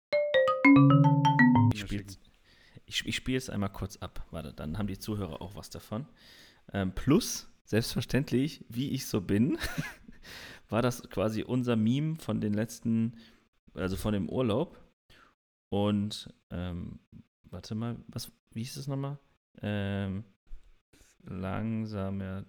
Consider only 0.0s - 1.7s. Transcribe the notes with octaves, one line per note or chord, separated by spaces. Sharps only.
D5
C5
D#6
C#4
C#3
D#3
A5
A5
B3
A2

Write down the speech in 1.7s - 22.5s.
ich spiele ich, ich es einmal kurz ab. Warte, dann haben die Zuhörer auch was davon. Ähm, plus, selbstverständlich, wie ich so bin, war das quasi unser Meme von den letzten, also von dem Urlaub. Und ähm, warte mal, was, wie hieß es nochmal? Ähm, langsamer